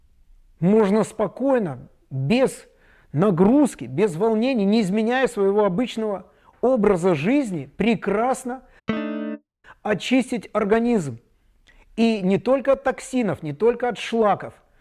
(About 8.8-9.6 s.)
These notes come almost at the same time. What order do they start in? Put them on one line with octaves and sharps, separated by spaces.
A3 D#4 D4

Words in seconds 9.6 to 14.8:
очистить организм. И не только от токсинов, не только от шлаков–